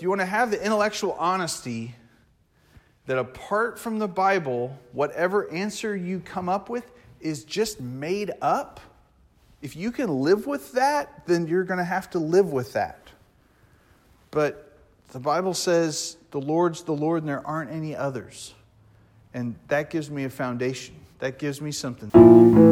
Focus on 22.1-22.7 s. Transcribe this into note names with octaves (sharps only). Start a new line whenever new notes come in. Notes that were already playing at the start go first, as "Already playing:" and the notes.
A#2 F3 E4
A2 E3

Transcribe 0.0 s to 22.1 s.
you want to have the intellectual honesty that apart from the Bible, whatever answer you come up with is just made up, if you can live with that, then you're going to have to live with that. But the Bible says the Lord's the Lord and there aren't any others. And that gives me a foundation. That gives me something